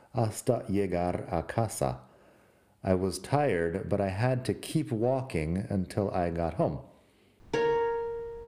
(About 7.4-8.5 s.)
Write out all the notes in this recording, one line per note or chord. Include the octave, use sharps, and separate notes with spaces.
A#4 C#5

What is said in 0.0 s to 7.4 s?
hasta llegar a casa. I was tired, but I had to keep walking until I got home.